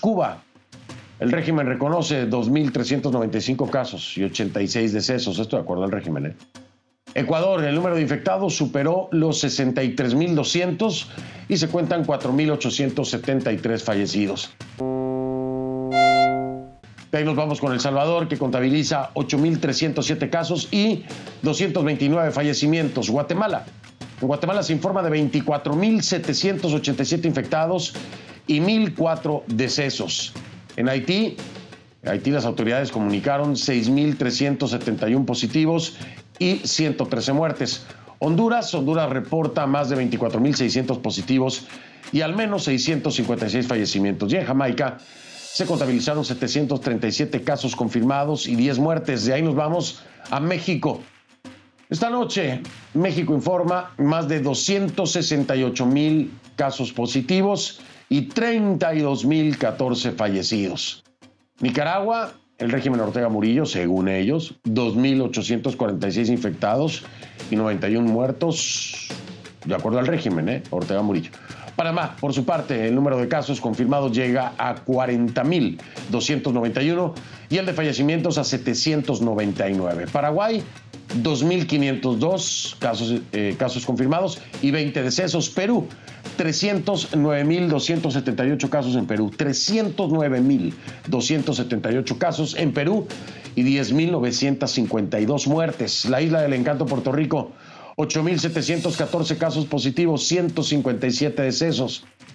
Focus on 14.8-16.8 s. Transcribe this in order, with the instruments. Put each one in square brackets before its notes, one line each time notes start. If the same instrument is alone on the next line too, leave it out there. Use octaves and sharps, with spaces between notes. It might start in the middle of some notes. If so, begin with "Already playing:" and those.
Already playing: [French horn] C3
[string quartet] F5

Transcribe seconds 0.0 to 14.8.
Cuba. El régimen reconoce 2.395 casos y 86 decesos. Esto de acuerdo al régimen. ¿eh? Ecuador, el número de infectados superó los 63.200 y se cuentan 4.873 fallecidos.